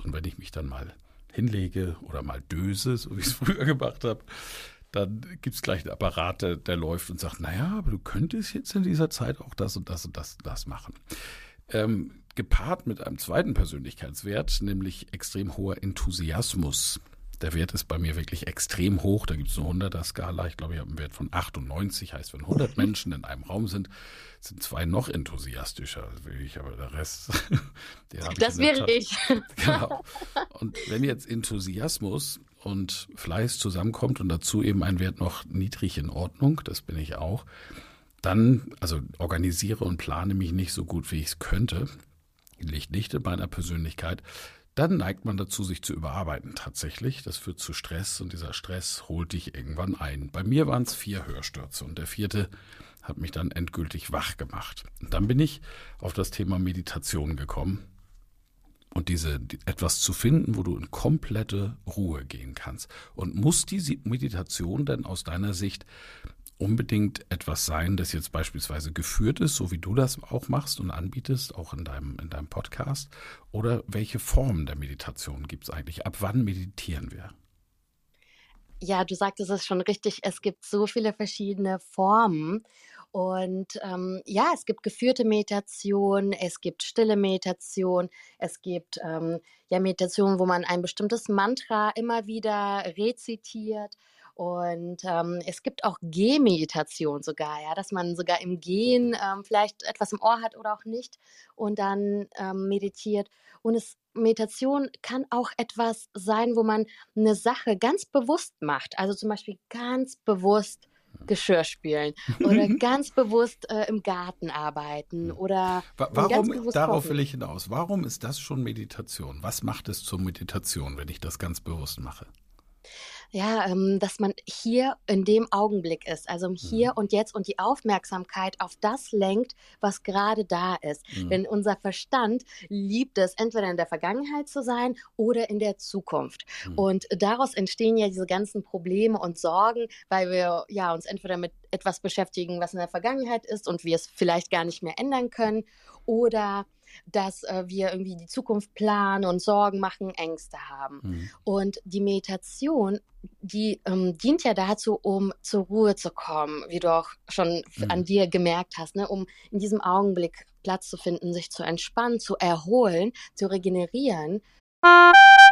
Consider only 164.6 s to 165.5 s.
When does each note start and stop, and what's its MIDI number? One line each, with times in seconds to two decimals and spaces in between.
164.84 165.10 65
165.13 165.33 79
165.38 165.47 79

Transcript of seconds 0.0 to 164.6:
Und wenn ich mich dann mal hinlege oder mal döse, so wie ich es früher gemacht habe, dann gibt's gleich einen Apparat, der, der läuft und sagt, naja, aber du könntest jetzt in dieser Zeit auch das und das und das und das machen. Ähm, gepaart mit einem zweiten Persönlichkeitswert, nämlich extrem hoher Enthusiasmus. Der Wert ist bei mir wirklich extrem hoch. Da gibt es eine 100er-Skala. Ich glaube, ich habe einen Wert von 98. Heißt, wenn 100 Menschen in einem Raum sind, sind zwei noch enthusiastischer. Ich, aber der Rest, Das wäre ich. Genau. Und wenn jetzt Enthusiasmus und Fleiß zusammenkommt und dazu eben ein Wert noch niedrig in Ordnung, das bin ich auch, dann, also organisiere und plane mich nicht so gut, wie ich es könnte, liegt nicht in meiner Persönlichkeit, dann neigt man dazu, sich zu überarbeiten tatsächlich. Das führt zu Stress und dieser Stress holt dich irgendwann ein. Bei mir waren es vier Hörstürze und der vierte hat mich dann endgültig wach gemacht. Und dann bin ich auf das Thema Meditation gekommen und diese die, etwas zu finden, wo du in komplette Ruhe gehen kannst. Und muss diese Meditation denn aus deiner Sicht unbedingt etwas sein, das jetzt beispielsweise geführt ist, so wie du das auch machst und anbietest, auch in deinem, in deinem Podcast? Oder welche Formen der Meditation gibt es eigentlich? Ab wann meditieren wir? Ja, du sagtest es schon richtig. Es gibt so viele verschiedene Formen. Und ähm, ja, es gibt geführte Meditation, es gibt stille Meditation, es gibt ähm, ja Meditation, wo man ein bestimmtes Mantra immer wieder rezitiert. Und ähm, es gibt auch Gehmeditation sogar, ja, dass man sogar im Gehen ähm, vielleicht etwas im Ohr hat oder auch nicht und dann ähm, meditiert. Und es Meditation kann auch etwas sein, wo man eine Sache ganz bewusst macht. Also zum Beispiel ganz bewusst Geschirr spielen oder ganz bewusst äh, im Garten arbeiten oder warum darauf will ich hinaus. Warum ist das schon Meditation? Was macht es zur Meditation, wenn ich das ganz bewusst mache? Ja, ähm, dass man hier in dem Augenblick ist, also im Hier mhm. und Jetzt und die Aufmerksamkeit auf das lenkt, was gerade da ist. Mhm. Denn unser Verstand liebt es, entweder in der Vergangenheit zu sein oder in der Zukunft. Mhm. Und daraus entstehen ja diese ganzen Probleme und Sorgen, weil wir ja uns entweder mit etwas beschäftigen, was in der Vergangenheit ist und wir es vielleicht gar nicht mehr ändern können oder dass äh, wir irgendwie die Zukunft planen und Sorgen machen, Ängste haben. Mhm. Und die Meditation, die ähm, dient ja dazu, um zur Ruhe zu kommen, wie du auch schon mhm. an dir gemerkt hast, ne? um in diesem Augenblick Platz zu finden, sich zu entspannen, zu erholen, zu regenerieren.